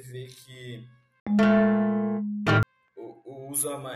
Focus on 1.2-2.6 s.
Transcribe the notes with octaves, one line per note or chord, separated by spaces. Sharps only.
G#3
A#2 A3 F6
E2 A2 D#3 G3 F6